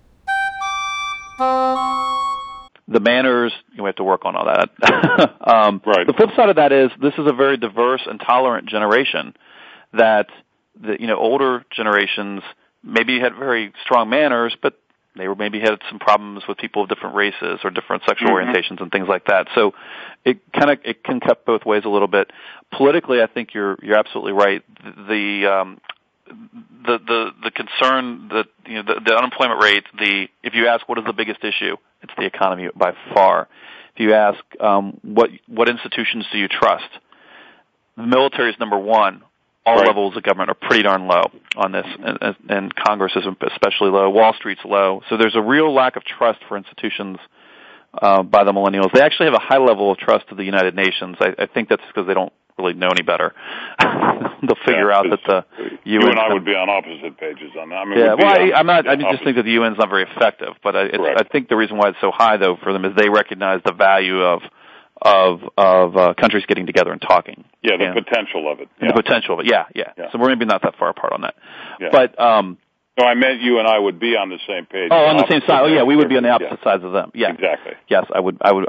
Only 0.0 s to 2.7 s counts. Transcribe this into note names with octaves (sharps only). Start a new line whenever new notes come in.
G5
D6
C4
C#6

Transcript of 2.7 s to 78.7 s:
the manners, you know, we have to work on all that. um, right. The flip side of that is this is a very diverse and tolerant generation that the you know older generations maybe had very strong manners, but they were maybe had some problems with people of different races or different sexual mm-hmm. orientations and things like that. So it kind of it can cut both ways a little bit. Politically, I think you're you're absolutely right. The um, the the the concern that you know the, the unemployment rate. The if you ask what is the biggest issue, it's the economy by far. If you ask um, what what institutions do you trust, the military is number one all right. levels of government are pretty darn low on this, and, and Congress is especially low. Wall Street's low, so there's a real lack of trust for institutions uh, by the millennials. They actually have a high level of trust to the United Nations. I, I think that's because they don't really know any better. They'll figure yeah, out that the UN. You and I would be on opposite pages on that. I mean, yeah, well, I, I'm not. I just think that the UN's not very effective. But I, it's, I think the reason why it's so high, though, for them is they recognize the value of of of uh, countries getting together and talking. Yeah, the and, potential of it. Yeah. The potential of it. Yeah, yeah, yeah, So we're maybe not that far apart on that. Yeah. But um no, I meant you and I would be on the same page. Oh, on the same side. Oh, yeah, we would be on the opposite yeah. sides of them. Yeah, exactly. Yes, I would. I would.